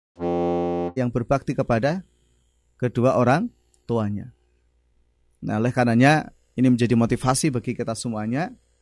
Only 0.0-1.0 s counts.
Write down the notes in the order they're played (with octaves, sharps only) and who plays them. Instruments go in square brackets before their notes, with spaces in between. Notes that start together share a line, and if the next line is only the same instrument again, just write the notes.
[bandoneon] F2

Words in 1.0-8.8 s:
yang berbakti kepada kedua orang tuanya. Nah, oleh karenanya ini menjadi motivasi bagi kita semuanya